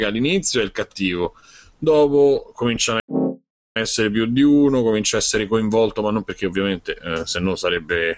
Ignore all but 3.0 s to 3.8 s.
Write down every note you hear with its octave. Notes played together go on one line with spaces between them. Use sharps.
D#3 F#3 A3 C4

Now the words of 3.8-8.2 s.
a essere più di uno, comincia a essere coinvolto, ma non perché ovviamente eh, se no sarebbe